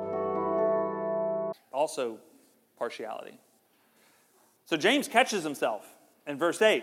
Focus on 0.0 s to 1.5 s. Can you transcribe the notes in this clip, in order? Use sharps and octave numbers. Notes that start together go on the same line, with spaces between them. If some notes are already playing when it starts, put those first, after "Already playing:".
Already playing: G2 E3 A4
F#4
E4
A4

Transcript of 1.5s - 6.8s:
also partiality. So James catches himself in verse 8.